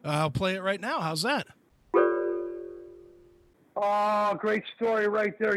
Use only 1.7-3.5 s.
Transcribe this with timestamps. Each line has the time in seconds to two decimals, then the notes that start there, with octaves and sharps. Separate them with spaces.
1.94 F4 G4 A4 B4 C#5 D5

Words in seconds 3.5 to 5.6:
Oh, great story right there.